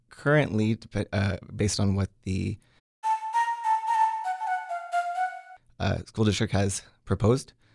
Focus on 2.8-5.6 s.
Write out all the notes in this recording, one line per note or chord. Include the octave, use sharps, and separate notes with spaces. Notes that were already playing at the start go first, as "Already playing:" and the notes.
A5
A#5
A5
A#5
A5
F#5
A5
F#5
F5
F5
F#5